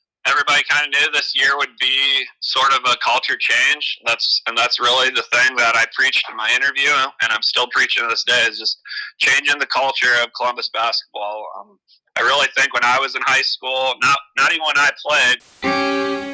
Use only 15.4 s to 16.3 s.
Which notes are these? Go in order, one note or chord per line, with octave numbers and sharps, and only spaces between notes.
C#4 G4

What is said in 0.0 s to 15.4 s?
everybody kind of knew this year would be sort of a culture change. That's and that's really the thing that I preached in my interview, and I'm still preaching to this day is just changing the culture of Columbus basketball. Um, I really think when I was in high school, not not even when I played,